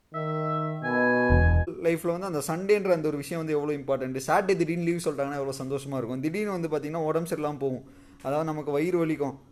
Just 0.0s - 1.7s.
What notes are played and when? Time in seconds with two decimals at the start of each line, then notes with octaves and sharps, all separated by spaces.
0.14 D#3 E5
0.84 B2 G#5
1.30 E1